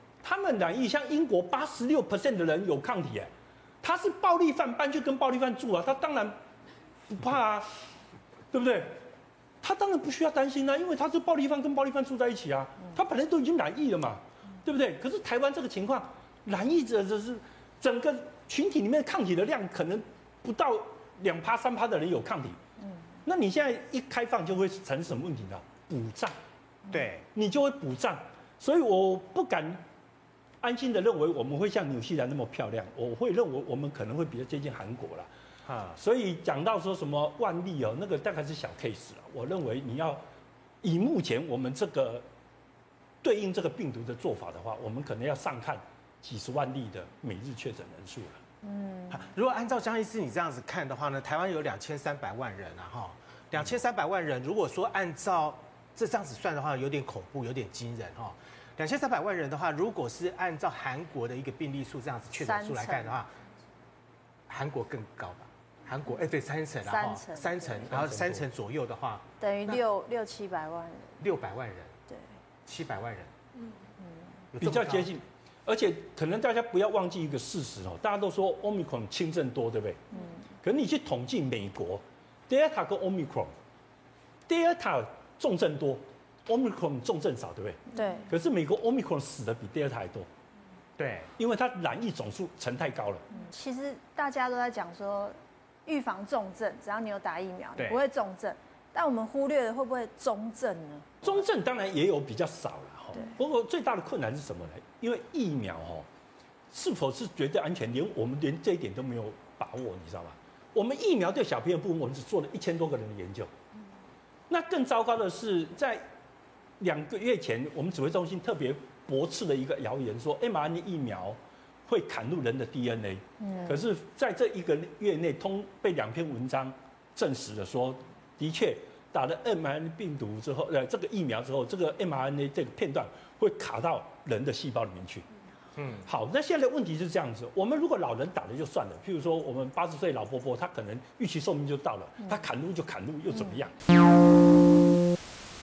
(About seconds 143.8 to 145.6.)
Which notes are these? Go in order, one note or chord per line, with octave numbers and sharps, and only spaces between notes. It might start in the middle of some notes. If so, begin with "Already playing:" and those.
F3 D4